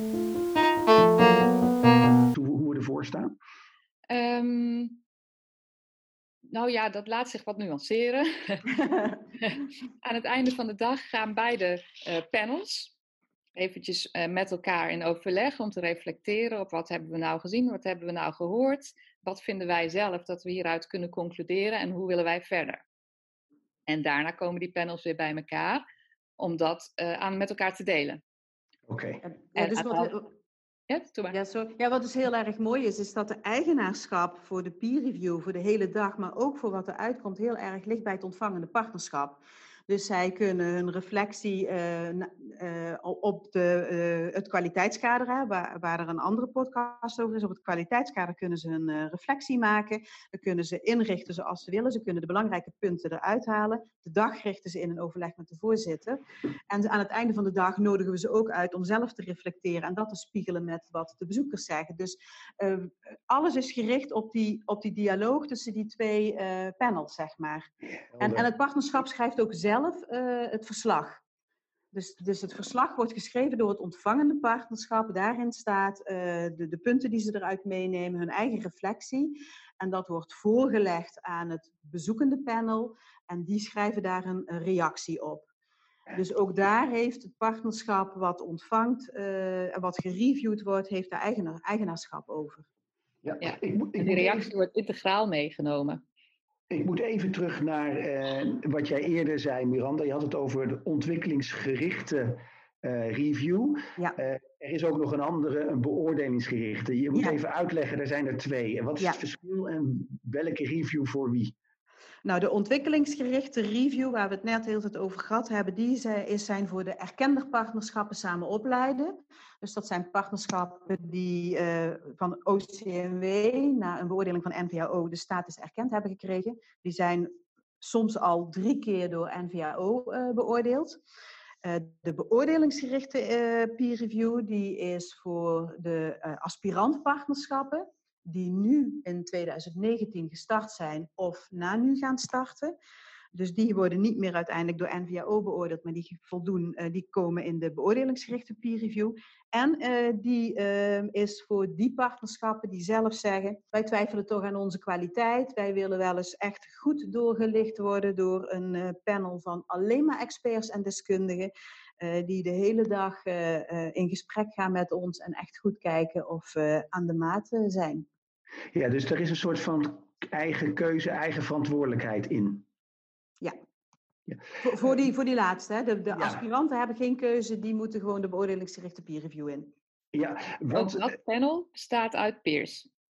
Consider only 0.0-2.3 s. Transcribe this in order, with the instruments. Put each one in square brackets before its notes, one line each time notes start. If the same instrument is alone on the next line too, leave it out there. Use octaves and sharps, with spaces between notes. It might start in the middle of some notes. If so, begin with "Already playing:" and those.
Already playing: [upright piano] A3
F4
F4
[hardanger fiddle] D#4 [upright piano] F4
[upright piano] F4
[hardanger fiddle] A3
[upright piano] F3
[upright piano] F#3 [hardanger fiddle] A#3
[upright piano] B3
B3
[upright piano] B2 [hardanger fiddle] A#3
[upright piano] B2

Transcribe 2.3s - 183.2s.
hoe, hoe we ervoor staan. Ehm, nou ja, dat laat zich wat nuanceren. aan het einde van de dag gaan beide panels eventjes uh, met elkaar in overleg om te reflecteren op wat hebben we nou gezien, wat hebben we nou gehoord, wat vinden wij zelf dat we hieruit kunnen concluderen en hoe willen wij verder. En daarna komen die panels weer bij elkaar om dat uh, aan met elkaar te delen. Oké. Ja, dus wat, ja, ja, zo, ja, wat dus heel erg mooi is, is dat de eigenaarschap voor de peer review, voor de hele dag, maar ook voor wat eruit komt, heel erg ligt bij het ontvangende partnerschap. Dus zij kunnen hun reflectie uh, uh, op de, uh, het kwaliteitskader, hè, waar, waar er een andere podcast over is, op het kwaliteitskader kunnen ze hun reflectie maken. Dan kunnen ze inrichten zoals ze willen. Ze kunnen de belangrijke punten eruit halen. De dag richten ze in een overleg met de voorzitter. En aan het einde van de dag nodigen we ze ook uit om zelf te reflecteren en dat te spiegelen met wat de bezoekers zeggen. Dus alles is gericht op die, op die dialoog tussen die twee panels, zeg maar. En, en het partnerschap schrijft ook zelf uh, het verslag. Dus, dus het verslag wordt geschreven door het ontvangende partnerschap. Daarin staat uh, de, de punten die ze eruit meenemen, hun eigen reflectie. En dat wordt voorgelegd aan het bezoekende panel. En die schrijven daar een, een reactie op. Dus ook daar heeft het partnerschap wat ontvangt uh, en wat gereviewd wordt, heeft daar eigenaar, eigenaarschap over. Ja, Ik moet, ik en die reactie wordt integraal meegenomen. Ik moet even terug naar uh, wat jij eerder zei, Miranda. Je had het over de ontwikkelingsgerichte uh, review. Ja. Uh, er is ook nog een andere, een beoordelingsgerichte. Je moet ja. even uitleggen, er zijn er twee. En wat is ja. het verschil en welke review voor wie? Nou, de ontwikkelingsgerichte review, waar we het net heel veel over gehad hebben, die is zijn voor de erkende partnerschappen samen opleiden. Dus dat zijn partnerschappen die uh, van OCMW na een beoordeling van NVAO de status erkend hebben gekregen. Die zijn soms al drie keer door NVAO eh, beoordeeld. Uh, de beoordelingsgerichte peer review die is voor de aspirantpartnerschappen die nu in 2019 gestart zijn of na nu gaan starten. Dus die worden niet meer uiteindelijk door NVAO beoordeeld, maar die voldoen, uh, die komen in de beoordelingsgerichte peer review. En uh, die uh, is voor die partnerschappen die zelf zeggen, wij twijfelen toch aan onze kwaliteit. Wij willen wel eens echt goed doorgelicht worden door een panel van alleen maar experts en deskundigen. die de hele dag in gesprek gaan met ons en echt goed kijken of we aan de maat zijn. Ja, dus er is een soort van eigen keuze, eigen verantwoordelijkheid in. Ja. ja. Voor, voor, die, voor die laatste, hè? de, de aspiranten hebben geen keuze, die moeten gewoon de beoordelingsgerichte peer review in. Ja, want... Ook dat panel bestaat uit peers.